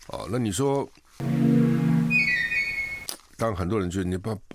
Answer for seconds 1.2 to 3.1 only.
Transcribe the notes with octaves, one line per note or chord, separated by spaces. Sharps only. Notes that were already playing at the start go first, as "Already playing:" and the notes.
Already playing: C#3 E3 A#3
D#7
C#7
B6
A#6
D#7
C#7
C#7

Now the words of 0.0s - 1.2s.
哦，那你说？